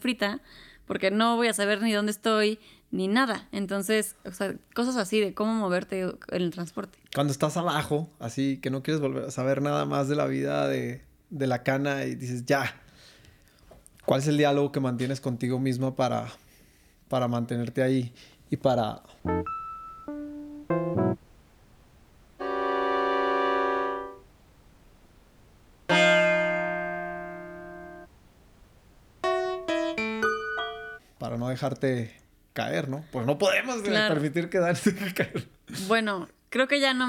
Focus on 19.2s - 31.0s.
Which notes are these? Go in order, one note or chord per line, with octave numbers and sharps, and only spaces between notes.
F2 D#4 A4
E6
D4
E3 F4 C5
G#2 B2 F#3 E4
C#4 F#4 G4 B4 D5
F3 D#4
F#4 E5 C#6
E4 D#5
A3 D7
A4 D#6 F#6
F5 D6